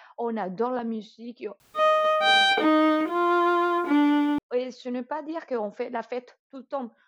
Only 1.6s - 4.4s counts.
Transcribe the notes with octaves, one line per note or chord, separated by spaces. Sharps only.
D#5
G5
D#4
F4
D4